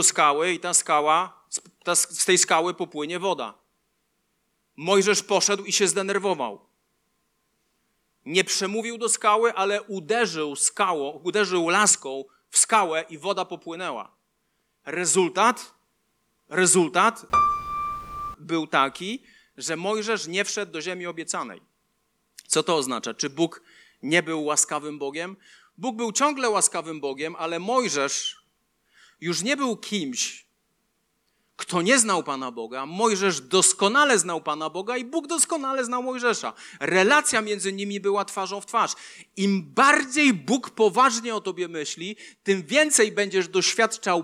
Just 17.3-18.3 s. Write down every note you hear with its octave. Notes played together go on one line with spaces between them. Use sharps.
D6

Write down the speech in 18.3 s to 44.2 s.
był taki, że Mojżesz nie wszedł do ziemi obiecanej. Co to oznacza? Czy Bóg nie był łaskawym Bogiem? Bóg był ciągle łaskawym Bogiem, ale Mojżesz już nie był kimś, kto nie znał Pana Boga, Mojżesz doskonale znał Pana Boga i Bóg doskonale znał Mojżesza. Relacja między nimi była twarzą w twarz. Im bardziej Bóg poważnie o tobie myśli, tym więcej będziesz doświadczał